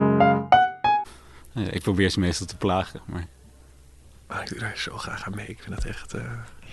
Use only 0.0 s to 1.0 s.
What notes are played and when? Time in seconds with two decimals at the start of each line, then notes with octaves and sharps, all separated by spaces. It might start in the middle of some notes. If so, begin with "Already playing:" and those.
Already playing: F#2 C#3 G#3
0.20 F5
0.52 F#5
0.84 G#5